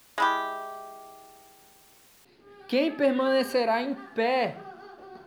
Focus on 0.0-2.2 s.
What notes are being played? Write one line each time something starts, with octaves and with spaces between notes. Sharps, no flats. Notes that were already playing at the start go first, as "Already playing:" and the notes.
G#3 E4 G4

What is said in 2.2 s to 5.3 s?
Quem permanecerá em pé